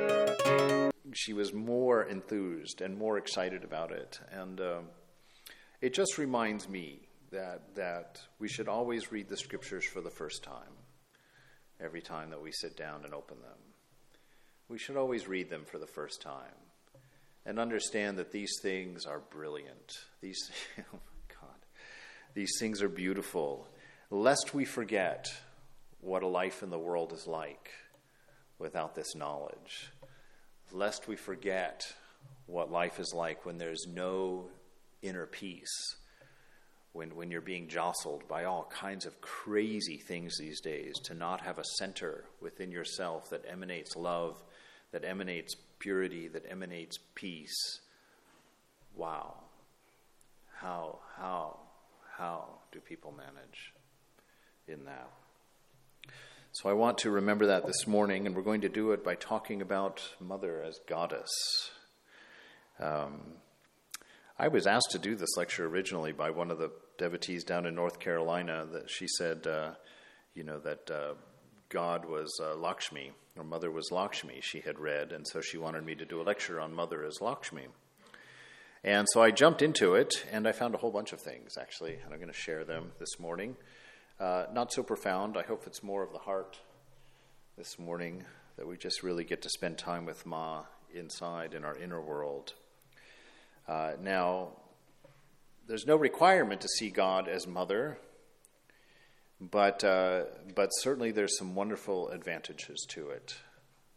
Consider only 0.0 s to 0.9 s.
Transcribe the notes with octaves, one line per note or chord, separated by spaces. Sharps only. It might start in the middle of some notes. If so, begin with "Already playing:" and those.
Already playing: D#3 G#3 C#4
D#5
E5
C#5
C#3 F#3 C#4 D#5
E5
D#5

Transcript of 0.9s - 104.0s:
she was more enthused and more excited about it, and um, it just reminds me that that we should always read the scriptures for the first time, every time that we sit down and open them. We should always read them for the first time, and understand that these things are brilliant. These, oh my God, these things are beautiful. Lest we forget what a life in the world is like without this knowledge lest we forget what life is like when there's no inner peace, when, when you're being jostled by all kinds of crazy things these days, to not have a center within yourself that emanates love, that emanates purity, that emanates peace. Wow. How, how, how do people manage in that? So I want to remember that this morning, and we're going to do it by talking about Mother as goddess. Um, I was asked to do this lecture originally by one of the devotees down in North Carolina. That she said, uh, you know, that uh, God was uh, Lakshmi, or Mother was Lakshmi. She had read, and so she wanted me to do a lecture on Mother as Lakshmi. And so I jumped into it, and I found a whole bunch of things actually, and I'm going to share them this morning. Uh, not so profound. I hope it's more of the heart this morning that we just really get to spend time with Ma inside in our inner world. Uh, now, there's no requirement to see God as mother, but uh, but certainly there's some wonderful advantages to it.